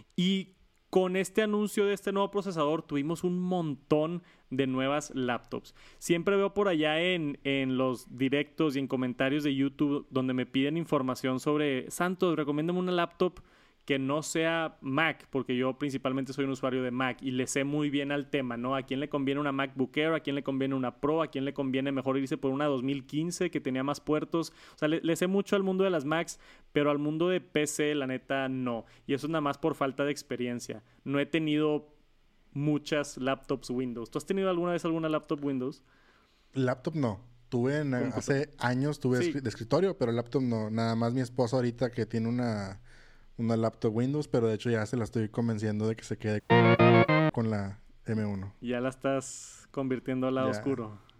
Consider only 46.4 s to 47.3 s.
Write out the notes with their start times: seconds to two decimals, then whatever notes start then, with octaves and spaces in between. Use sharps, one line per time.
46.50 A#2 F3 A#4
46.65 C#5
46.79 A#2 F3 D#5
46.94 C#5
47.09 D#3 C5